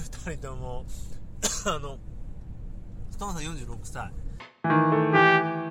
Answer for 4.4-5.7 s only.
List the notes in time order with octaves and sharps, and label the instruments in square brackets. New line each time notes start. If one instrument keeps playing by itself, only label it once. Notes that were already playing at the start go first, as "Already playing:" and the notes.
[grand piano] E3
D#3
A3
[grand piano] E3 [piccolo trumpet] G4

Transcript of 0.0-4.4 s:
二人とも。あの、ストーンさん46歳。